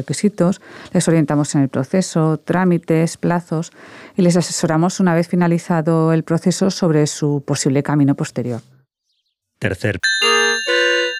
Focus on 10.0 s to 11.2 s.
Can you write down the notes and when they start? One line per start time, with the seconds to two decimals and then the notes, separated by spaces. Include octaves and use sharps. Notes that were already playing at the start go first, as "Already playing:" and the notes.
10.03 G6 A6
10.22 A#3 G#4 F7
10.67 F4 B4 C#5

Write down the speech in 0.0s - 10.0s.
requisitos, les orientamos en el proceso, trámites, plazos y les asesoramos una vez finalizado el proceso sobre su posible camino posterior. Tercer